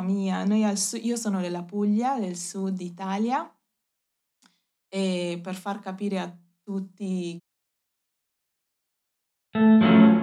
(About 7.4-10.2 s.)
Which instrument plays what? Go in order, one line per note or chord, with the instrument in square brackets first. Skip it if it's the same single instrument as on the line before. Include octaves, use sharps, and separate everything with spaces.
[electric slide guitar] A3
F3 F#3 G#3 A3 C#4